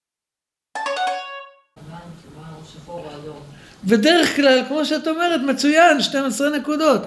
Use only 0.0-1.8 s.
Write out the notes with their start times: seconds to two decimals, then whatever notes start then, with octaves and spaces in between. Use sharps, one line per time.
0.75 A5
0.86 C#5
0.96 F#5
1.07 C#5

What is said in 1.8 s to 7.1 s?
בדרך כלל, כמו שאת אומרת, מצוין, 12 נקודות.